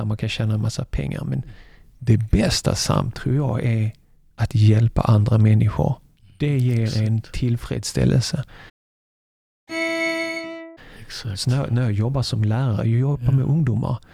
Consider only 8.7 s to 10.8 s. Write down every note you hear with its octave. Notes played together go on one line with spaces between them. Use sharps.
E4 C#7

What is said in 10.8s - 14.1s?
Exakt. Så när, när jag jobbar som lärare, jag jobbar Ja. med ungdomar.